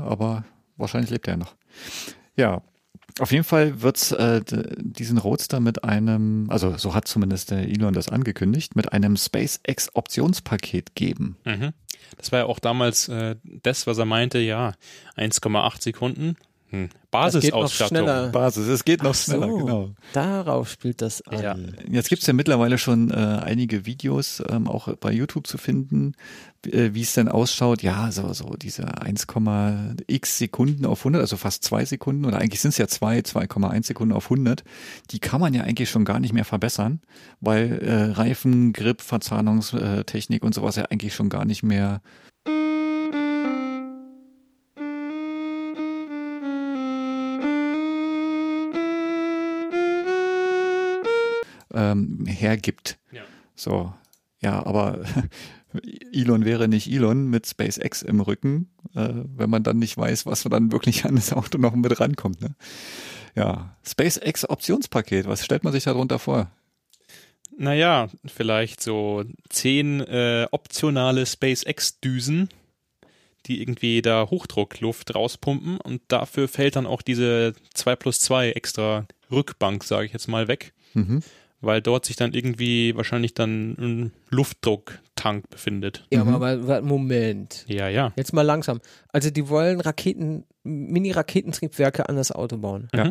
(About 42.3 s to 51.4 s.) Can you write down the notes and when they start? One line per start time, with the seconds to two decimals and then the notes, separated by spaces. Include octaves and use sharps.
42.46 D#4
43.12 D4
43.45 C4
44.77 D4
45.10 D#4
45.76 D#4
46.09 D4
46.42 C#4
46.75 C4
47.41 D4
47.74 D#4
48.73 E4
49.72 F4
50.05 F#4
51.04 A#4